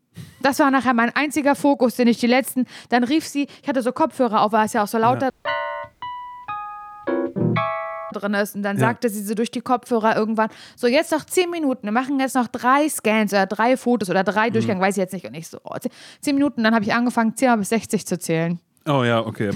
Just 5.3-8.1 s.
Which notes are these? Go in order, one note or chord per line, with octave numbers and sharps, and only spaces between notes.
D5 E5 A#5 C6 F#6 B6
B5
G#5 D#6
C4 E4 F4 A#4 B4 C#5
A#2 D#3 E3 G3
E5 G#5 C#6 D6 B6 C#7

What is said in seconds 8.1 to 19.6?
da drin ist. Und dann Ja. sagte sie so durch die Kopfhörer irgendwann: So, jetzt noch zehn Minuten. Wir machen jetzt noch drei Scans oder drei Fotos oder drei Mhm. Durchgänge, weiß ich jetzt nicht. Und ich so: oh, zehn, Minuten. Dann habe ich angefangen, 10 bis 60 zu zählen. Oh ja, okay.